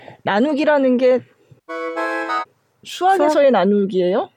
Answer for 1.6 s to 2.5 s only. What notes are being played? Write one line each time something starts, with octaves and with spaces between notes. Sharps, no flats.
E4 B4 C#6
E4 A4 C5 E5 G#5
D#5 F#5 A#5 D#6 E6